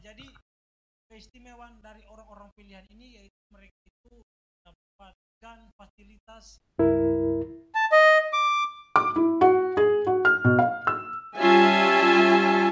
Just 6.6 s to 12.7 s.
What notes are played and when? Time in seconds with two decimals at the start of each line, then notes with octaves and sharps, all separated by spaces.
6.79 C#2 G2 E4 A#4
7.75 A5
7.92 D#5
8.33 D6
8.96 D6
9.16 E4
9.41 F#4
9.77 G#4
10.07 F#4
10.25 F6
10.45 B2
10.59 F5
10.87 E6
11.38 G3 C#4 F4 E5 G#5 A5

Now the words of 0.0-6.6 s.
Jadi keistimewaan dari orang-orang pilihan ini yaitu mereka itu mendapatkan fasilitas